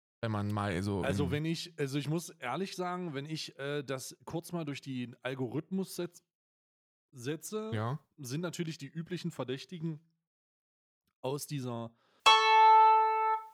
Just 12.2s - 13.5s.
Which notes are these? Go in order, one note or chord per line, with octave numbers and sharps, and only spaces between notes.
A4 C#6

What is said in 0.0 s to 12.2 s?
wenn man mal so. Also wenn ich, also ich muss ehrlich sagen, wenn ich äh, das kurz mal durch den Algorithmus setz, setze, ja, sind natürlich die üblichen Verdächtigen aus dieser,